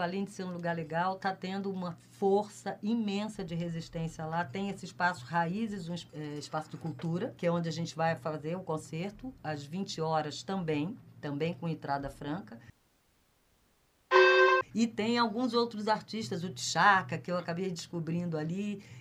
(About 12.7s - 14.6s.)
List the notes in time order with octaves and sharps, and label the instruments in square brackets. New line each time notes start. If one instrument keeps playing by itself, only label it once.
[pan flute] F#4 [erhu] C5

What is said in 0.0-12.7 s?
Além de ser um lugar legal, tá tendo uma força imensa de resistência lá. Tem esse espaço Raízes, um eh, espaço de cultura, que é onde a gente vai fazer o concerto às 20 horas também. Também com entrada franca.